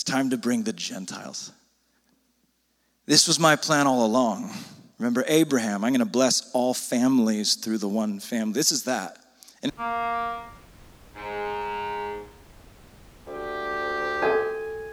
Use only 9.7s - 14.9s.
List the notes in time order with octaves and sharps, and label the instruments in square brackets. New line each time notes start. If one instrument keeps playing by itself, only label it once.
[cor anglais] A#3
[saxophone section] G#2
[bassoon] D2 [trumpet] G4
[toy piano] F#4 A4 [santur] G#5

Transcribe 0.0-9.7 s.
time to bring the Gentiles. This was my plan all along. Remember Abraham, I'm going to bless all families through the one family. This is that. And